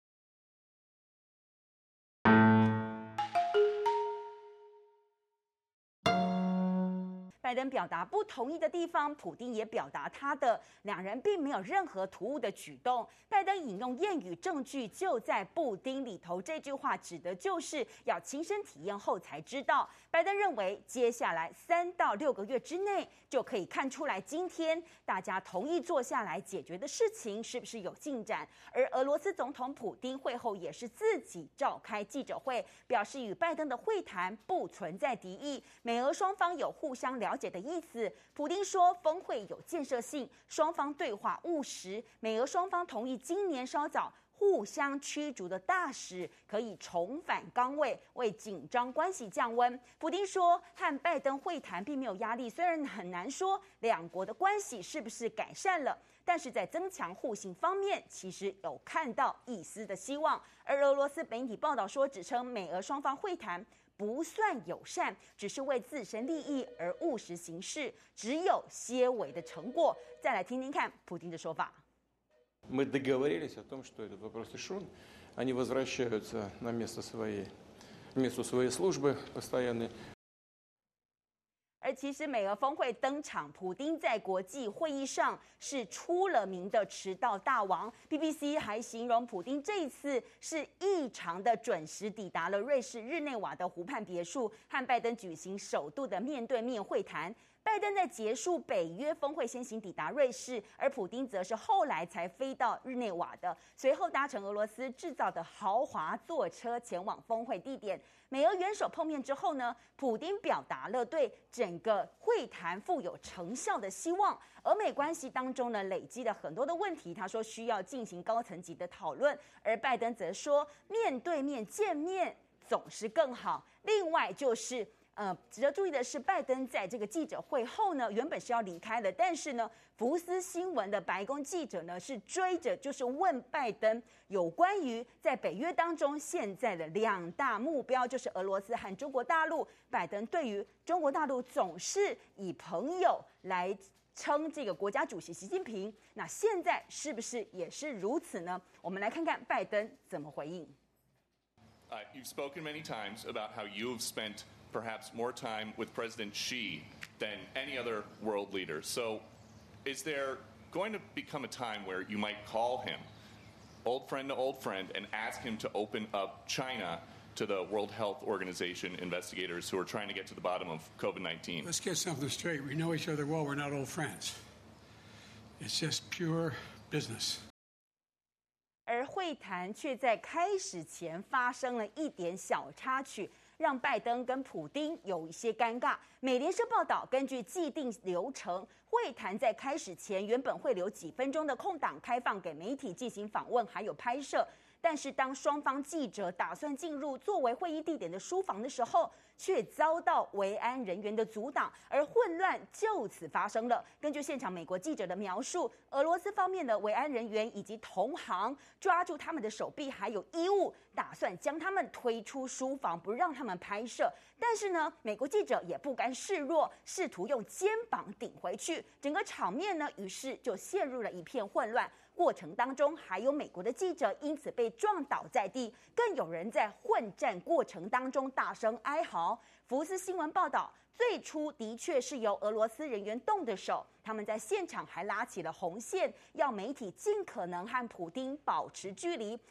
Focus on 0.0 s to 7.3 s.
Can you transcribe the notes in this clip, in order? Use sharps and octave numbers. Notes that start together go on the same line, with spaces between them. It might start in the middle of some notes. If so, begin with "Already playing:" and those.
A2
G#5
F5
G#4
A#5
F#3 F5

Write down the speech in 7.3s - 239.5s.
拜登表达不同意的地方，普丁也表达他的。两人并没有任何突兀的举动。拜登引用谚语：“证据就在布丁里头。”这句话指的就是要亲身体验后才知道。拜登认为，接下来三到六个月之内就可以看出来，今天大家同意坐下来解决的事情是不是有进展。而俄罗斯总统普丁会后也是自己召开记者会，表示与拜登的会谈不。存在敌意，美俄双方有互相了解的意思。普丁说，峰会有建设性，双方对话务实。美俄双方同意今年稍早互相驱逐的大使可以重返岗位，为紧张关系降温。普丁说，和拜登会谈并没有压力，虽然很难说两国的关系是不是改善了，但是在增强互信方面，其实有看到一丝的希望。而俄罗斯媒体报道说，指称美俄双方会谈。不算友善，只是为自身利益而务实行事，只有些微的成果。再来听听看普丁的说法。Мы договорились о том, что этот вопрос решен. Они возвращаются на место своей, место своей службы постоянной. 而其实美俄峰会登场，普丁在国际会议上是出了名的迟到大王。BBC 还形容普丁这一次是异常的准时抵达了瑞士日内瓦的湖畔别墅，和拜登举行首度的面对面会谈。拜登在结束北约峰会先行抵达瑞士，而普丁则是后来才飞到日内瓦的，随后搭乘俄罗斯制造的豪华座车前往峰会地点。美俄元首碰面之后呢，普丁表达了对整个会谈富有成效的希望。俄美关系当中呢，累积了很多的问题，他说需要进行高层级的讨论，而拜登则说面对面见面总是更好。另外就是。呃，值得注意的是，拜登在这个记者会后呢，原本是要离开的，但是呢，福斯新闻的白宫记者呢是追着，就是问拜登有关于在北约当中现在的两大目标，就是俄罗斯和中国大陆。拜登对于中国大陆总是以朋友来称这个国家主席习近平，那现在是不是也是如此呢？我们来看看拜登怎么回应。Uh, you've spoken many times about how you've spent perhaps more time with President Xi than any other world leader. So, is there going to become a time where you might call him, old friend to old friend, and ask him to open up China to the World Health Organization investigators who are trying to get to the bottom of COVID 19? Let's get something straight. We know each other well, we're not old friends. It's just pure business. 而会谈却在开始前发生了一点小插曲。让拜登跟普丁有一些尴尬。美联社报道，根据既定流程，会谈在开始前原本会留几分钟的空档，开放给媒体进行访问，还有拍摄。但是，当双方记者打算进入作为会议地点的书房的时候，却遭到维安人员的阻挡，而混乱就此发生了。根据现场美国记者的描述，俄罗斯方面的维安人员以及同行抓住他们的手臂，还有衣物，打算将他们推出书房，不让他们拍摄。但是呢，美国记者也不甘示弱，试图用肩膀顶回去，整个场面呢，于是就陷入了一片混乱。过程当中，还有美国的记者因此被撞倒在地，更有人在混战过程当中大声哀嚎。福斯新闻报道，最初的确是由俄罗斯人员动的手，他们在现场还拉起了红线，要媒体尽可能和普丁保持距离。